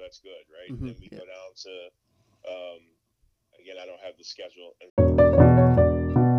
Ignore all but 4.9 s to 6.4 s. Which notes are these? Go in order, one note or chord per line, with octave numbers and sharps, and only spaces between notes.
E1 C#5
D5
C#5
E2 B2 D5
C#5
E1 D5
B2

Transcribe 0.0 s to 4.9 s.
That's good, right? Mhm, Then we yeah. go down to um, again. I don't have the schedule in